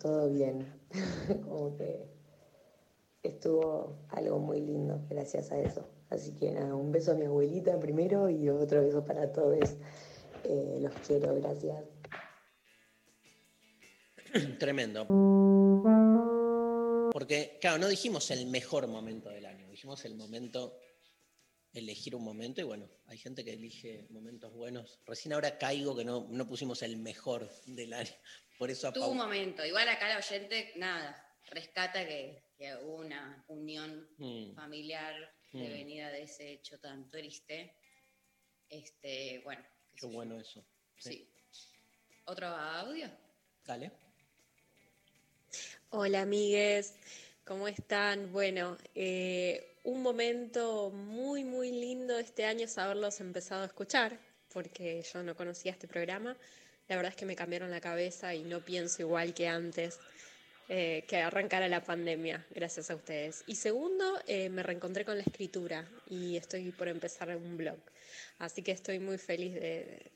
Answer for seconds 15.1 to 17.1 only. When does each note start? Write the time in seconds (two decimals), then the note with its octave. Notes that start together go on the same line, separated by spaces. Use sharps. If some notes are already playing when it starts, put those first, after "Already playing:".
Already playing: G3
15.84 A3
16.15 A#3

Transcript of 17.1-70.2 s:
porque, claro, no dijimos el mejor momento del año, dijimos el momento, elegir un momento, y bueno, hay gente que elige momentos buenos. Recién ahora caigo que no, no pusimos el mejor del año, por eso tuvo un momento. Igual acá la oyente, nada, rescata que, que hubo una unión Mm. familiar Mm. devenida de ese hecho tan triste. Este, bueno, Qué bueno eso. sí. ¿Otro audio? Dale. Hola amigues, ¿cómo están? Bueno, eh, un momento muy, muy lindo este año es haberlos empezado a escuchar, porque yo no conocía este programa. La verdad es que me cambiaron la cabeza y no pienso igual que antes. eh, que arrancara la pandemia, gracias a ustedes. Y segundo, eh, me reencontré con la escritura y estoy por empezar un blog. Así que estoy muy feliz de,